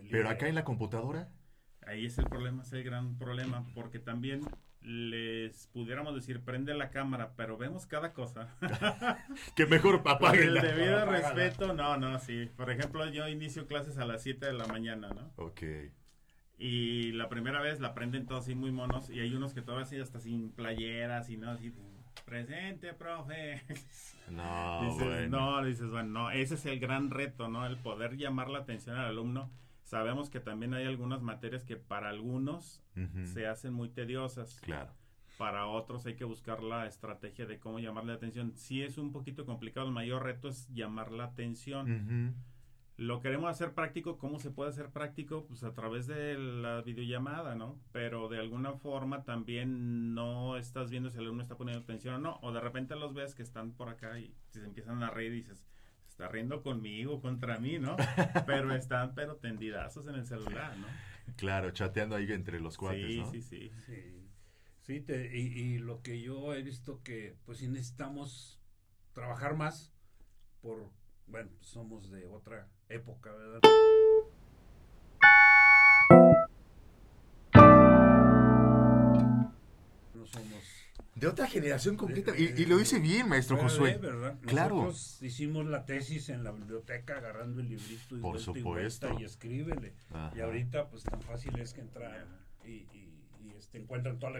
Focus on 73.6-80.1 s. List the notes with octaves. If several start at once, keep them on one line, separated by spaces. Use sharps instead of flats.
A4
G#5 C#6 F#6 A6
F3 B3 E5
B1 B2 A3 D5 D6